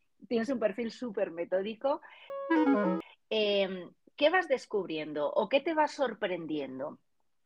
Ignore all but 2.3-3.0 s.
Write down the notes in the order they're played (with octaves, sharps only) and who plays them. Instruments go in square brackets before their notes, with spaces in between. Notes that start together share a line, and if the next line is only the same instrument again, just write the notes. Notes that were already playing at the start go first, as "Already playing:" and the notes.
Already playing: [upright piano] C#5
[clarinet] E4
[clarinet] D#4 [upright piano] B4
[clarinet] C#4 [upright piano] G#4
[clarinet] G#3
[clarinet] F#3 [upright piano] E4